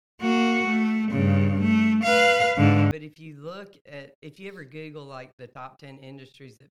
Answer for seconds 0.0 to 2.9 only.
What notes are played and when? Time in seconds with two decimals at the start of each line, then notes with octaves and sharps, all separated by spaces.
0.21 A#3 F#4
0.66 A3
1.11 G2 C#3
1.61 A3
2.04 B4 F5
2.57 G#2 D3